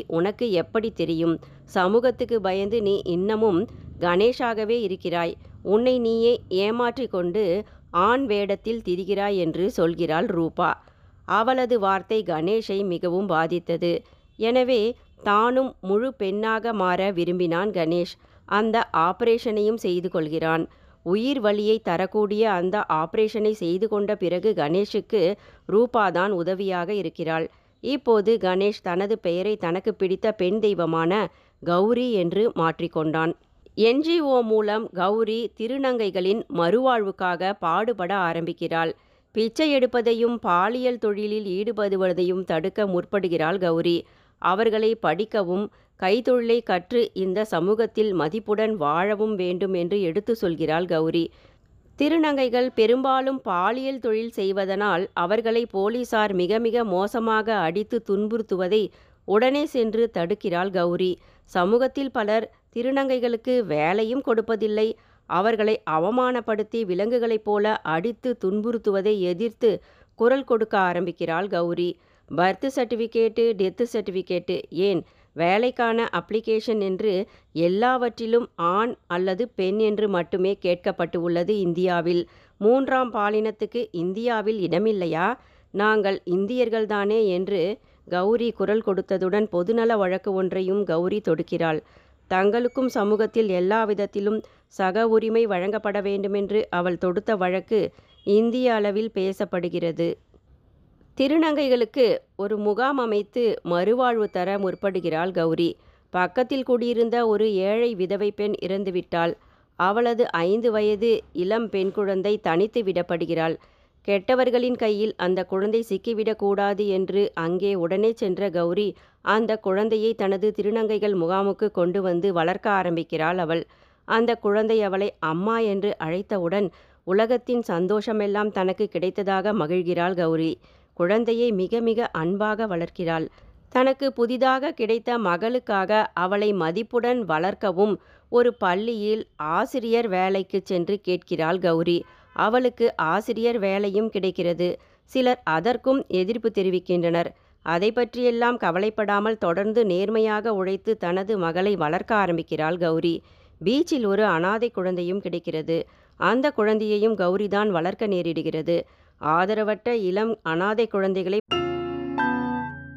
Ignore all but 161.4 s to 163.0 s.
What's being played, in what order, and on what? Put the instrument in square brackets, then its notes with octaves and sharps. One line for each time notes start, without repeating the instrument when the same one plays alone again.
[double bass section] E2 C#3 C#4 [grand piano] F4 E6 F7
[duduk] B3 [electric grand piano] A5 B5 G6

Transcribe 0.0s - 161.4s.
உனக்கு எப்படி தெரியும்? சமூகத்துக்கு பயந்து நீ இன்னமும் கணேஷாகவே இருக்கிறாய். உன்னை நீயே ஏமாற்றிக்கொண்டு ஆண் வேடத்தில் திரிகிறாய் என்று சொல்கிறாள் ரூபா. அவளது வார்த்தை கணேஷை மிகவும் பாதித்தது. எனவே தானும் முழு பெண்ணாக மாற விரும்பினான் கணேஷ். அந்த ஆபரேஷனையும் செய்து கொள்கிறான். உயிர் வழியை தரக்கூடிய அந்த ஆபரேஷனை செய்து கொண்ட பிறகு கணேஷுக்கு ரூபாதான் உதவியாக இருக்கிறாள். இப்போது கணேஷ் தனது பெயரை தனக்கு பிடித்த பெண் தெய்வமான கௌரி என்று மாற்றிக்கொண்டான் என்ஜிஓ மூலம் கௌரி திருநங்கைகளின் மறுவாழ்வுக்காக பாடுபட ஆரம்பிக்கிறாள். பிச்சை எடுப்பதையும் பாலியல் தொழிலில் ஈடுபடுவதையும் தடுக்க முற்படுகிறாள் கௌரி. அவர்களை படிக்கவும் கைத்தொழிலை கற்று இந்த சமூகத்தில் மதிப்புடன் வாழவும் வேண்டும் என்று எடுத்து சொல்கிறாள் கௌரி. திருநங்கைகள் பெரும்பாலும் பாலியல் தொழில் செய்வதனால் அவர்களை போலீசார் மிக மிக மோசமாக அடித்து துன்புறுத்துவதை உடனே சென்று தடுக்கிறாள் கௌரி. சமூகத்தில் பலர் திருநங்கைகளுக்கு வேலையும் கொடுப்பதில்லை அவர்களை அவமானப்படுத்தி விலங்குகளைப் போல அடித்து துன்புறுத்துவதை எதிர்த்து குரல் கொடுக்க ஆரம்பிக்கிறாள் Gowri. Birth certificate death certificate ஏன்? வேலைக்கான அப்ளிகேஷன் என்று எல்லாவற்றிலும் ஆண் அல்லது பெண் என்று மட்டுமே கேட்கப்பட்டு உள்ளது இந்தியாவில். மூன்றாம் பாலினத்துக்கு இந்தியாவில் இடமில்லையா? நாங்கள் இந்தியர்கள்தானே என்று கௌரி குரல் கொடுத்ததுடன் பொதுநல வழக்கு ஒன்றையும் கௌரி தொடுக்கிறாள். தங்களுக்கும் சமூகத்தில் எல்லா விதத்திலும் சக உரிமை வழங்கப்பட வேண்டுமென்று அவள் தொடுத்த வழக்கு இந்திய அளவில் பேசப்படுகிறது. திருநங்கைகளுக்கு ஒரு முகாம் அமைத்து மறுவாழ்வு தர முற்படுகிறாள் கௌரி. பக்கத்தில் கூடியிருந்த ஒரு ஏழை விதவை பெண் இறந்துவிட்டாள். அவளது ஐந்து வயது இளம் பெண் குழந்தை தனித்து விடப்படுகிறாள். கெட்டவர்களின் கையில் அந்த குழந்தை சிக்கிவிடக்கூடாது என்று அங்கே உடனே சென்ற கௌரி அந்த குழந்தையை தனது திருநங்கைகள் முகாமுக்கு கொண்டு வந்து வளர்க்க ஆரம்பிக்கிறாள் அவள். அந்த குழந்தை அவளை அம்மா என்று அழைத்தவுடன் உலகத்தின் சந்தோஷமெல்லாம் தனக்கு கிடைத்ததாக மகிழ்கிறாள் கௌரி. குழந்தையை மிக மிக அன்பாக வளர்க்கிறாள். தனக்கு புதிதாக கிடைத்த மகளுக்காக அவளை மதிப்புடன் வளர்க்கவும் ஒரு பள்ளியில் ஆசிரியர் வேலைக்கு சென்று கேட்கிறாள் கௌரி. அவளுக்கு ஆசிரியர் வேலையும் கிடைக்கிறது. சிலர் அதற்கும் எதிர்ப்பு தெரிவிக்கின்றனர். அதை பற்றியெல்லாம் கவலைப்படாமல் தொடர்ந்து நேர்மையாக உழைத்து தனது மகளை வளர்க்க ஆரம்பிக்கிறாள் கௌரி. பீச்சில் ஒரு அனாதை குழந்தையும் கிடைக்கிறது. அந்த குழந்தையையும் கௌரிதான் வளர்க்க நேரிடுகிறது. ஆதரவற்ற இளம் அனாதை குழந்தைகளை